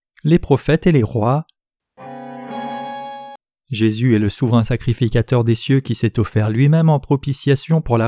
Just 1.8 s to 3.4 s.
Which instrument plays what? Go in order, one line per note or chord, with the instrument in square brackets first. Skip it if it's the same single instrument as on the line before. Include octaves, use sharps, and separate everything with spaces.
[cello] C#3 B3 [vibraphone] C5 G5
[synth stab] G#3 A#3 [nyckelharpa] C#5 G#5